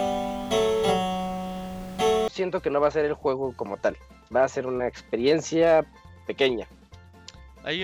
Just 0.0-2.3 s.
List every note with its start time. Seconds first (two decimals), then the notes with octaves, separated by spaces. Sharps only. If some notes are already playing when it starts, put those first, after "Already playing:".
Already playing: G3 B3
0.51 F#3 A3
0.84 G3
0.88 F#3
1.99 F#3 A3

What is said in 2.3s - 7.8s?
siento que no va a ser el juego como tal. Va a ser una experiencia pequeña. Hay